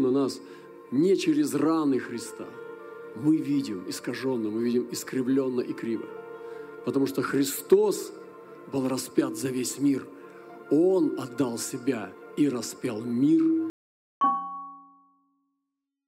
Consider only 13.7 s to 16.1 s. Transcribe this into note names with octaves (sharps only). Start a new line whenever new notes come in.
C#4 C#6